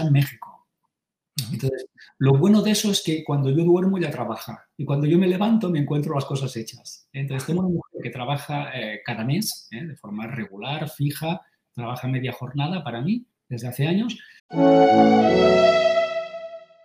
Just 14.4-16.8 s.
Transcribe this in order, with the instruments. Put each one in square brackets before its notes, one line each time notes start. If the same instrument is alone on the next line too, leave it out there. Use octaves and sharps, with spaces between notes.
[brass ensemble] E3 A3 C#4 A4 [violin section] F#5
[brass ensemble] A2 E3 A3 C#4
[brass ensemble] E2 B2 F#3 A3 [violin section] E5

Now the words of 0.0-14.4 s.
en México. Entonces, lo bueno de eso es que cuando yo duermo ella trabaja y cuando yo me levanto me encuentro las cosas hechas. Entonces, tengo una mujer que trabaja eh, cada mes eh, de forma regular, fija, trabaja media jornada para mí desde hace años.